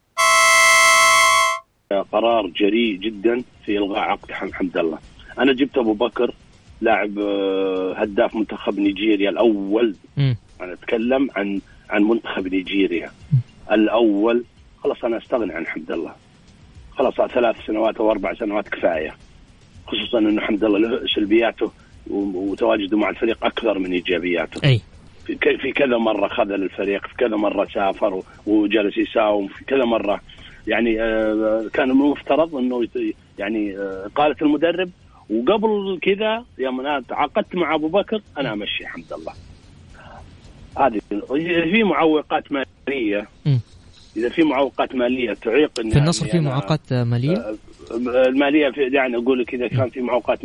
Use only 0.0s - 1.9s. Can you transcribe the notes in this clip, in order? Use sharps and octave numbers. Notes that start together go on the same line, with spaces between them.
E5 C6 C#6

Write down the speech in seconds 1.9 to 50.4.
قرار جريء جدا في إلغاء عقد حمد الله. أنا جبت أبو بكر لاعب آه، هداف منتخب نيجيريا الأول م. أنا أتكلم عن عن منتخب نيجيريا م. الأول خلاص أنا أستغني عن حمد الله خلاص ثلاث سنوات أو أربع سنوات كفاية خصوصا إنه حمد الله له سلبياته وتواجده مع الفريق أكثر من إيجابياته. أي. في كذا مرة خذل الفريق في كذا مرة سافر وجلس يساوم في كذا مرة. يعني آه، كان المفترض إنه يعني آه، قالت المدرب وقبل كذا يوم أنا تعاقدت مع أبو بكر أنا أمشي الحمد الله هذه في معوقات مالية إذا في معوقات مالية تعيق في النصر في معوقات مالية؟ آه، المالية في يعني أقول لك إذا كان في معوقات